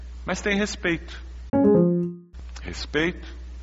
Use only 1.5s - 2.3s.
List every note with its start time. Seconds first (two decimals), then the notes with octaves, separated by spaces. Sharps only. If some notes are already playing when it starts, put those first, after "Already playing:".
1.53 C#4
1.64 G#3
1.74 F3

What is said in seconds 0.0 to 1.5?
Mas tem respeito.